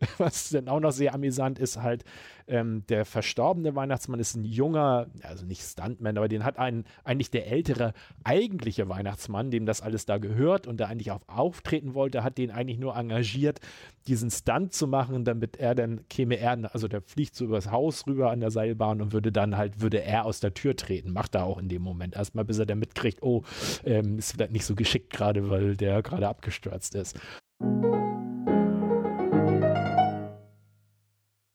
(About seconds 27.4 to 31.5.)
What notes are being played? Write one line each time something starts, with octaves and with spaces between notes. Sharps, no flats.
B2 G#3
A#4
G#4
F#2 F3 G#3 G#4
G#4
A#4
G#4
F#4
G#2 D#3 F#3 G#4
F#4
D#5
F5
F5
F#5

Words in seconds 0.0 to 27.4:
was dann auch noch sehr amüsant ist, halt, ähm, der verstorbene Weihnachtsmann ist ein junger also nicht Stuntman, aber den hat einen, eigentlich der ältere eigentliche Weihnachtsmann, dem das alles da gehört und der eigentlich auch auftreten wollte, hat den eigentlich nur engagiert, diesen Stunt zu machen, damit er dann käme er, also der fliegt so übers Haus rüber an der Seilbahn und würde dann halt, würde er aus der Tür treten. Macht er auch in dem Moment erstmal, bis er dann mitkriegt, oh, ähm, ist vielleicht nicht so geschickt gerade, weil der gerade abgestürzt ist.